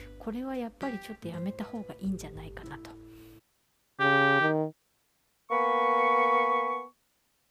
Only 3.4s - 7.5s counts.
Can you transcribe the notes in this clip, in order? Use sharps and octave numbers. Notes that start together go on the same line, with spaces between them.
C#3 G4
D#3
A#3 B3 G#5 B5 C#6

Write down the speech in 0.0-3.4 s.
これはやっぱりちょっとやめた方がいいんじゃないかなと